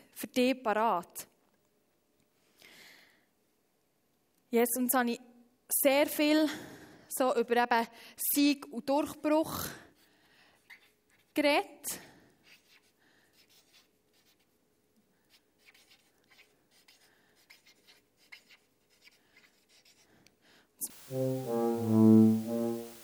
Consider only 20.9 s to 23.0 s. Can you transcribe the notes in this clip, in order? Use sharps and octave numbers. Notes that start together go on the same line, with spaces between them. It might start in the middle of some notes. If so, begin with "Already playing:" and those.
C3
A#2
A2
A#2